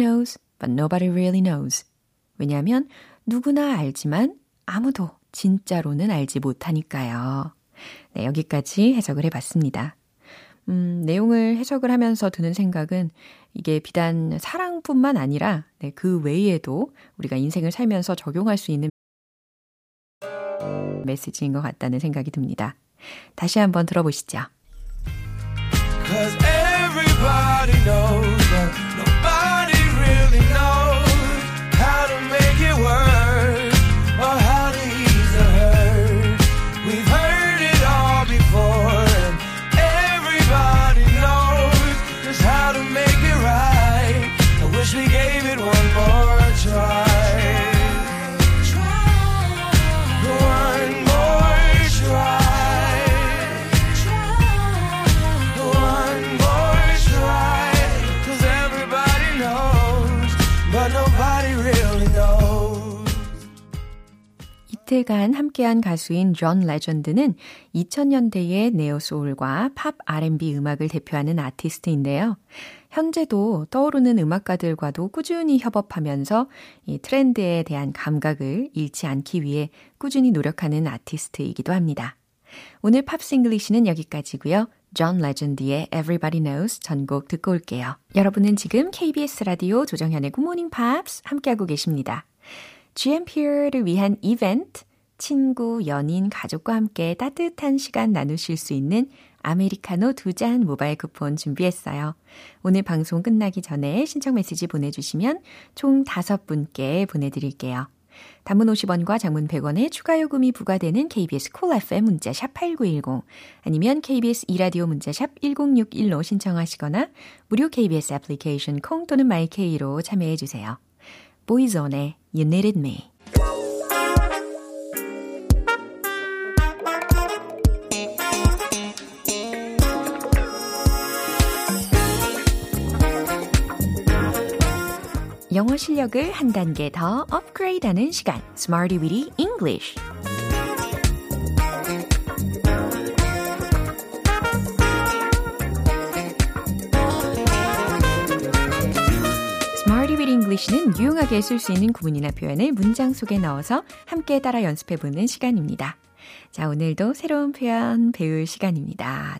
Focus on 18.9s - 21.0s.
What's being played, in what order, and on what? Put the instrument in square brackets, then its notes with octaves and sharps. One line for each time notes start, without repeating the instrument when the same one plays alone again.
[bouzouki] G3 G#3 D4
[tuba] G1 [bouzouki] D#3 E4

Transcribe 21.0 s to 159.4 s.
메시지인 것 같다는 생각이 듭니다. 다시 한번 들어보시죠. Cause everybody knows that nobody really knows how to make it work 이틀간 함께한 가수인 존 레전드는 2000년대의 neo soul과 팝 R&B 음악을 대표하는 아티스트인데요. 현재도 떠오르는 음악가들과도 꾸준히 협업하면서 이 트렌드에 대한 감각을 잃지 않기 위해 꾸준히 노력하는 아티스트이기도 합니다. 오늘 Pops English는 여기까지고요. 존 레전드의 Everybody Knows 전곡 듣고 올게요. 여러분은 지금 KBS 라디오 조정현의 Good Morning Pops 함께하고 계십니다. GMP를 위한 이벤트, 친구, 연인, 가족과 함께 따뜻한 시간 나누실 수 있는 아메리카노 두잔 모바일 쿠폰 준비했어요. 오늘 방송 끝나기 전에 신청 메시지 보내주시면 총 다섯 분께 보내드릴게요. 단문 50원과 장문 100원의 추가 요금이 부과되는 KBS cool FM 문자샵 8910 아니면 KBS 2라디오 문자샵 1061로 신청하시거나 무료 KBS 애플리케이션 콩 또는 My K로 참여해 주세요. 보이존의 You Needed Me 영어 실력을 한 단계 더 업그레이드하는 시간 Smarty Weedy English English는 유용하게 쓸수 있는 구문이나 표현을 문장 속에 넣어서 함께 따라 연습해보는 시간입니다. 자, 오늘도 새로운 표현 배울 시간입니다.